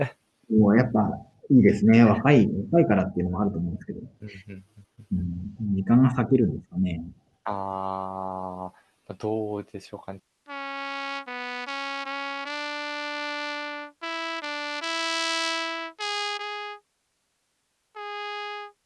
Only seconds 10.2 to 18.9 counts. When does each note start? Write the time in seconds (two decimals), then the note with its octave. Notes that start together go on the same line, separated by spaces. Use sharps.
10.49 C#4
11.27 B3
11.67 C#4
12.06 C#4
12.46 D4
14.03 E4
14.42 D4
14.82 E4
16.00 G#4
16.39 G#4
17.96 G#4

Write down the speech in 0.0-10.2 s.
もうやっぱいいですね。若い、若いからっていうのもあると思うんですけど、うん、時間が割けるんですかね。ああ、どうでしょうかね。